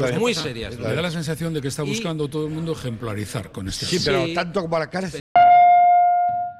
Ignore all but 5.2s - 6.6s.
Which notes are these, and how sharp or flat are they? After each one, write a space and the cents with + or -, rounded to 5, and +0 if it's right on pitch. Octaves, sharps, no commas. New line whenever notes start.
F5 +25